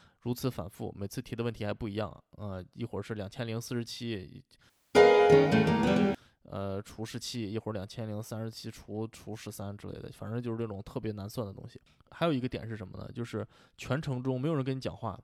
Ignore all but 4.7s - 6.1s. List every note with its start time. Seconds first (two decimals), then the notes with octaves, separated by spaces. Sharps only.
4.95 G#4 A#4 B4 D#5 F5 G#5
5.30 D#3 C#4
5.51 A2 A3
5.67 A#3
5.83 G3 B3
5.96 G3